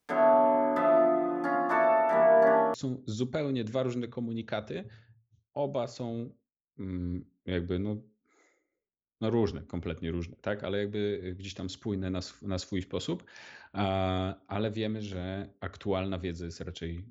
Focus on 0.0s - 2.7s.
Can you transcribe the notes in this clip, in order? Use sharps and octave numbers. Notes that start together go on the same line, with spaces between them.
D3 F#3 B3 E4
F3 B3 E5
C#4 F4
D4 E4 F#4 A4
E3 G3 A#3
C#4 D4